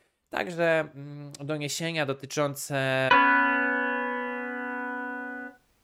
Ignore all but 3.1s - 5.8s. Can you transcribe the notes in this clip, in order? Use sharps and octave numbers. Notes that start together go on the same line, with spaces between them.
B3 C#4 B4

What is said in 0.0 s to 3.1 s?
Także mm, doniesienia dotyczące